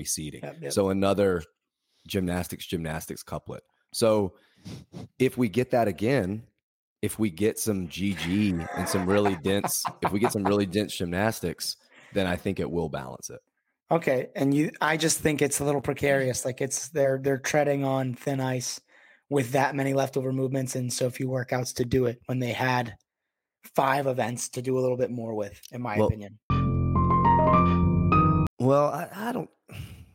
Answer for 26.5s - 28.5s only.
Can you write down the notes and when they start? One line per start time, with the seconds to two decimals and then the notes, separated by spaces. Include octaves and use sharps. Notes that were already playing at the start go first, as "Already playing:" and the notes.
Already playing: F1 D6
26.66 F2
26.95 F2 C6
27.10 C6
27.25 F2 A#5
27.39 D#5
27.47 C6
27.53 F2 D6
27.82 G1
28.12 D#3 D#6